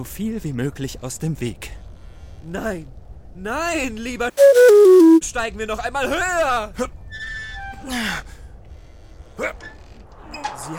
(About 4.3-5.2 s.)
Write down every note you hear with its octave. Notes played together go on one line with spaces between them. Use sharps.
C#5
B4
G#4
F#4
E4